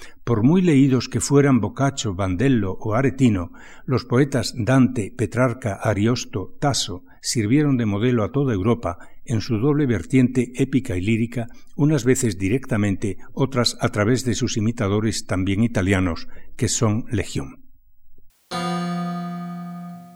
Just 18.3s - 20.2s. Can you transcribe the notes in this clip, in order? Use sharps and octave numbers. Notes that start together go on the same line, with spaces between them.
F3 B3